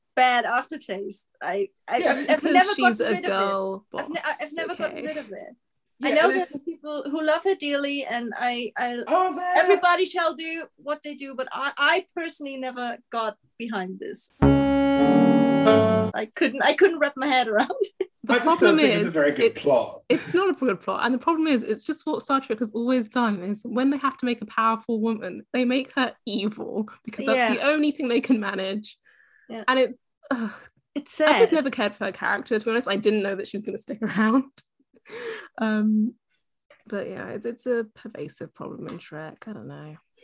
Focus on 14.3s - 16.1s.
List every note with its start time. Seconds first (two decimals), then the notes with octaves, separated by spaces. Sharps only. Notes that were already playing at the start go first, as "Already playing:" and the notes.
14.42 C#2 C#4
14.98 D3 D#3 G3 A#3
15.66 G#2 F#3 A3 A#3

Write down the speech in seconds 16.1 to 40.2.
I couldn't, I couldn't wrap my head around. it. The I problem is, it's a very good it- plot. it's not a good plot. And the problem is, it's just what Star Trek has always done is when they have to make a powerful woman, they make her evil because that's Yeah. the only thing they can manage. Yeah. And it, ugh, It's I sad. just never cared for her character. To be honest, I didn't know that she was going to stick around. um, but yeah, it's, it's a pervasive problem in Shrek. I don't know.